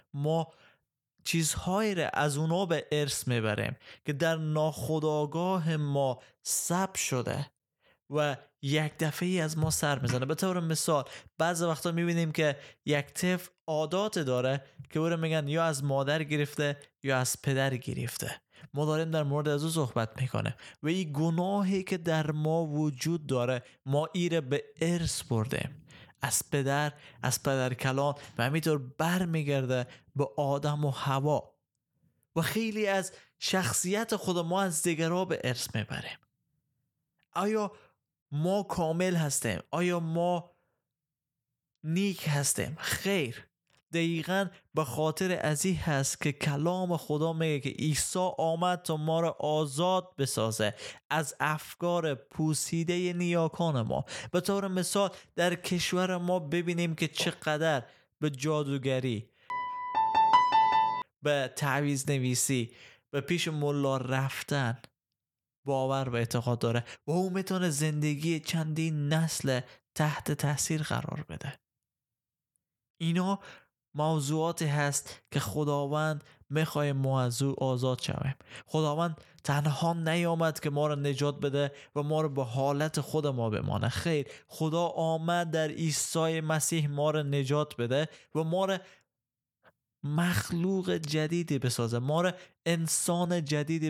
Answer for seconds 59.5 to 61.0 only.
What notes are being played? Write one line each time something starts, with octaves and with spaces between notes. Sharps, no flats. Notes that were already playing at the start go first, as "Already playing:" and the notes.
Already playing: B5
A5
A5
B5
A5
A5